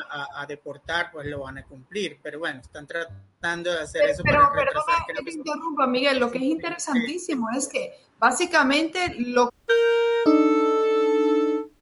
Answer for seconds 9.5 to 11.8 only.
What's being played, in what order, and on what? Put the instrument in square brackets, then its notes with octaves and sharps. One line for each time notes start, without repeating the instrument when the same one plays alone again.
[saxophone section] A#4 [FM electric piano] G6
[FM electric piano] D4 D#4 [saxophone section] A4